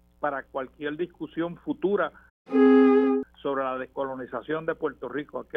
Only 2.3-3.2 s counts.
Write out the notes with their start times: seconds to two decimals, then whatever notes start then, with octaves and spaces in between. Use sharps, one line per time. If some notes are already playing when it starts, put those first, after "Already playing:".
2.51 C4 G#4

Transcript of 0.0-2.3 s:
para cualquier discusión futura